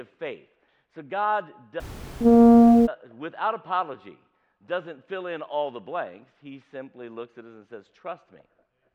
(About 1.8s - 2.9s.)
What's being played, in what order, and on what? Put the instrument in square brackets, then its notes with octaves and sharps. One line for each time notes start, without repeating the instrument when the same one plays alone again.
[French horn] A#3